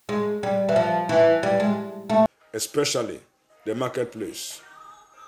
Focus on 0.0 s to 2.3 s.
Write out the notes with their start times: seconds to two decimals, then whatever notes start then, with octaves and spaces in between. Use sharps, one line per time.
0.09 G#3
0.43 G3
0.69 E3
0.76 F3
1.09 E3
1.43 G3
1.60 G#3
2.10 A3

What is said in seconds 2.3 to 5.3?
especially the marketplace.